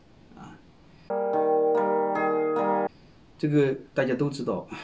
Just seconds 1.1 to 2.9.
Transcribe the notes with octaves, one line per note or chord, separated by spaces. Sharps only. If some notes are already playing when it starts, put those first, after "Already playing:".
Already playing: G3 A#3 G#4
D#3
G3 A#3
D#3 G#4
G3 A#3